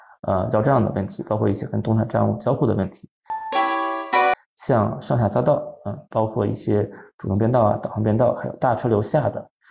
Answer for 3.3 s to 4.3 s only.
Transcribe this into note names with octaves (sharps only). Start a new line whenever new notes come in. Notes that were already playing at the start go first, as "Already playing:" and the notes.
Already playing: A5
E4 G4 C#5
F#4 B4 D5 B5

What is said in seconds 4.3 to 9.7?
像上下匝道啊，包括一些主动变道啊、导航变道，还有大车流下的